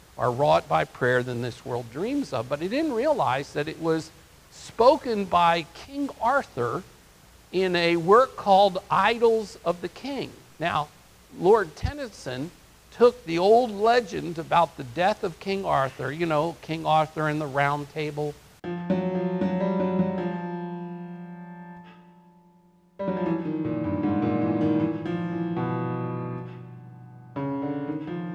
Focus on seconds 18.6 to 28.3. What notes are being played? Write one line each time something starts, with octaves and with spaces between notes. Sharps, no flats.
F3
F#3
F3
F#3
G3
F#3
F#3
F3
G3
F#3
F3
E3
D#3
A#2
G2
G#2
A#2
E3
D#3
E3
F3
E3
B2
C#3
D3
D#3
F3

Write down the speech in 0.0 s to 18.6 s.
are wrought by prayer than this world dreams of. But I didn't realize that it was spoken by King Arthur in a work called Idylls of the King. Now, Lord Tennyson took the old legend about the death of King Arthur, you know, King Arthur and the Round Table